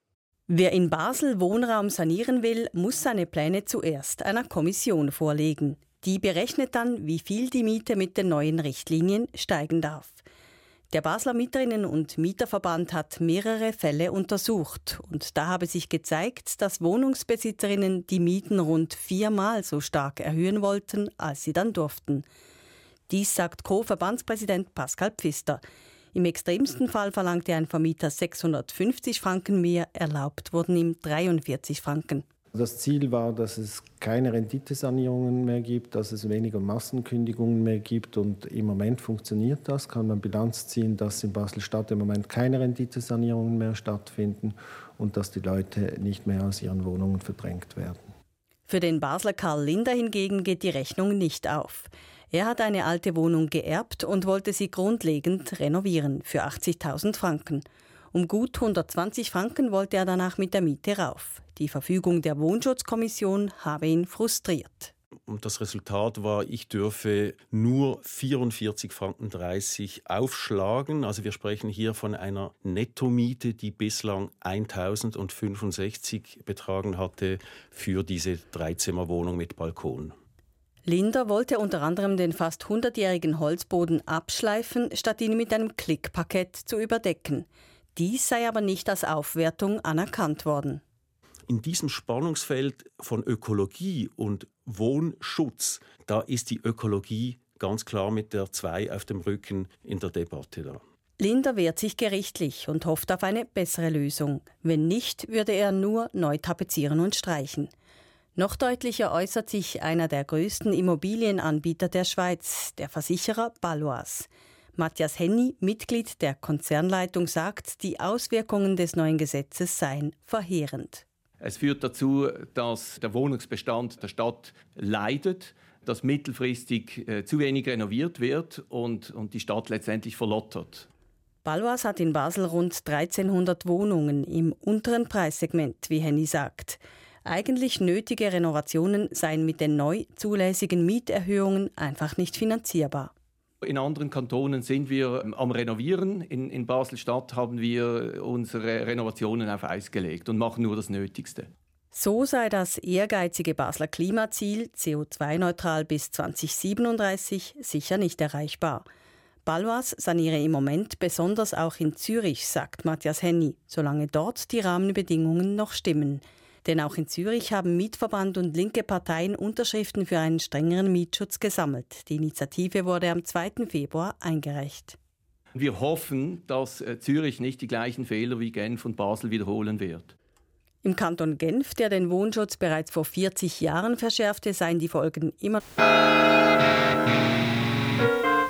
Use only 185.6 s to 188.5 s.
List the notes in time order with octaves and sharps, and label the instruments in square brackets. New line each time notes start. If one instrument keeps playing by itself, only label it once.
[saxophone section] D#2 G#2 E5 [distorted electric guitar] G#4
[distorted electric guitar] C#3 A#3
A#2 C#3
[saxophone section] B3 C#4 A#4
D3 A#3 C5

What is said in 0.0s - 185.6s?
Wer in Basel Wohnraum sanieren will, muss seine Pläne zuerst einer Kommission vorlegen. Die berechnet dann, wie viel die Miete mit den neuen Richtlinien steigen darf. Der Basler Mieterinnen- und Mieterverband hat mehrere Fälle untersucht und da habe sich gezeigt, dass Wohnungsbesitzerinnen die Mieten rund viermal so stark erhöhen wollten, als sie dann durften. Dies sagt Co-Verbandspräsident Pascal Pfister. Im extremsten Fall verlangte ein Vermieter 650 Franken mehr, erlaubt wurden ihm 43 Franken. Das Ziel war, dass es keine Renditesanierungen mehr gibt, dass es weniger Massenkündigungen mehr gibt und im Moment funktioniert das, kann man Bilanz ziehen, dass in Basel-Stadt im Moment keine Renditesanierungen mehr stattfinden und dass die Leute nicht mehr aus ihren Wohnungen verdrängt werden. Für den Basler Karl Linder hingegen geht die Rechnung nicht auf. Er hat eine alte Wohnung geerbt und wollte sie grundlegend renovieren für 80.000 Franken. Um gut 120 Franken wollte er danach mit der Miete rauf. Die Verfügung der Wohnschutzkommission habe ihn frustriert. Und das Resultat war, ich dürfe nur 44 Franken 30 aufschlagen. Also wir sprechen hier von einer Nettomiete, die bislang 1065 betragen hatte für diese Dreizimmerwohnung mit Balkon. Linder wollte unter anderem den fast 100-jährigen Holzboden abschleifen, statt ihn mit einem Klickpaket zu überdecken. Dies sei aber nicht als Aufwertung anerkannt worden. In diesem Spannungsfeld von Ökologie und Wohnschutz, da ist die Ökologie ganz klar mit der 2 auf dem Rücken in der Debatte da. Linder wehrt sich gerichtlich und hofft auf eine bessere Lösung. Wenn nicht, würde er nur neu tapezieren und streichen. Noch deutlicher äußert sich einer der größten Immobilienanbieter der Schweiz, der Versicherer Balois. Matthias Henny, Mitglied der Konzernleitung, sagt, die Auswirkungen des neuen Gesetzes seien verheerend. Es führt dazu, dass der Wohnungsbestand der Stadt leidet, dass mittelfristig äh, zu wenig renoviert wird und, und die Stadt letztendlich verlottert. Balois hat in Basel rund 1300 Wohnungen im unteren Preissegment, wie Henny sagt. Eigentlich nötige Renovationen seien mit den neu zulässigen Mieterhöhungen einfach nicht finanzierbar. In anderen Kantonen sind wir ähm, am Renovieren. In, in Basel-Stadt haben wir unsere Renovationen auf Eis gelegt und machen nur das Nötigste. So sei das ehrgeizige Basler Klimaziel CO2-neutral bis 2037 sicher nicht erreichbar. Balois saniere im Moment besonders auch in Zürich, sagt Matthias Henny, solange dort die Rahmenbedingungen noch stimmen. Denn auch in Zürich haben Mietverband und linke Parteien Unterschriften für einen strengeren Mietschutz gesammelt. Die Initiative wurde am 2. Februar eingereicht. Wir hoffen, dass äh, Zürich nicht die gleichen Fehler wie Genf und Basel wiederholen wird. Im Kanton Genf, der den Wohnschutz bereits vor 40 Jahren verschärfte, seien die Folgen immer